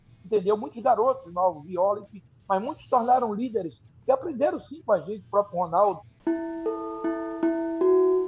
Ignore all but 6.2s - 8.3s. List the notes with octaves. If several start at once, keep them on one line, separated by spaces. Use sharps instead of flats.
E4
A4
E4
E4
F#4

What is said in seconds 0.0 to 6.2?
entendeu? Muitos garotos novos, Viola, enfim, mas muitos se tornaram líderes, que aprenderam sim com a gente, o próprio Ronaldo,